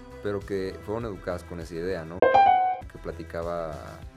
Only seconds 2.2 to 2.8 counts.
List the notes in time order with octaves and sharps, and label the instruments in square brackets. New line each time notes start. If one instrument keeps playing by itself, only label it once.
[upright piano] C5
G5
F#5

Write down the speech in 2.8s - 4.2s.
Que platicaba